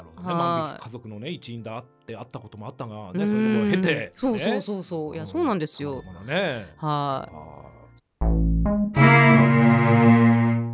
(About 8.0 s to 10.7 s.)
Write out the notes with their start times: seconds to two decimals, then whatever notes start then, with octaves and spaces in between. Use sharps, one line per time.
8.21 A1
8.66 G#3
8.97 C#3 A#3 E4
9.33 A#2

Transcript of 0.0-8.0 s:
ね。まあ、家族のね一員だってあったこともあったがね、そういうのを経て、そうそうそうそう。いやそうなんですよ。ね、はい。